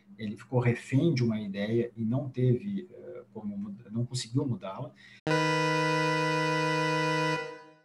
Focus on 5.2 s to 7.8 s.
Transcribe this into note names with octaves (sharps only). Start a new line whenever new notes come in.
D#3 B4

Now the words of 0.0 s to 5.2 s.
ele ficou refém de uma ideia e não teve uh, como, não conseguiu mudá-la.